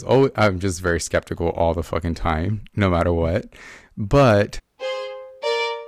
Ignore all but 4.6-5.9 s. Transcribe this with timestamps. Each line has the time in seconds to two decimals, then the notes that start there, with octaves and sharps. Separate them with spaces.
4.80 G#4 C5
5.43 A#4 D5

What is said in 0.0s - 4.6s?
oh I'm just very skeptical all the fucking time, no matter what. But